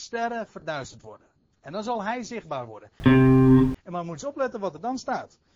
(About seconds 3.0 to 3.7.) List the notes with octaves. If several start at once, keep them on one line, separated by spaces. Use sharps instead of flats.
C3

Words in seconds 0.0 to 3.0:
sterren verduisterd worden. En dan zal hij zichtbaar worden.